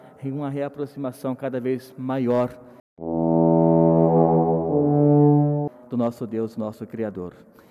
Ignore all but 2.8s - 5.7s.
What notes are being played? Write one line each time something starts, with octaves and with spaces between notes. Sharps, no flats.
E2
D3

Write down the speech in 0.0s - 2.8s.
uma reaproximação cada vez maior